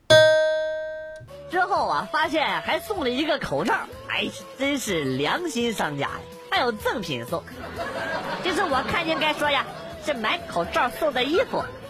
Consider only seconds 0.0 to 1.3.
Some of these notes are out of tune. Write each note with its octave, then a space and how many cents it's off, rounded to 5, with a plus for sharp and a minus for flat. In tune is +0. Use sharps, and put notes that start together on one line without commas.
D#4 +5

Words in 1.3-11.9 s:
之后啊发现还送了一个口罩，哎，真是良心商家呀，还有赠品送。就是我看应该说呀，是买口罩送的衣服，